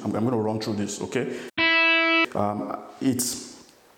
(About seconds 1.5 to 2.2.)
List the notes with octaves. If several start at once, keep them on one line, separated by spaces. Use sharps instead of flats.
E4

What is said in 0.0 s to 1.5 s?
I'm, I'm going to run through this, okay?